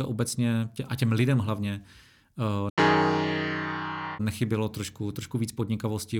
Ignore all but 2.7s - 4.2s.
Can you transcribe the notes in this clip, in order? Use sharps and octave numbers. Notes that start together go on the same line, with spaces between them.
F#2 D#3 G#4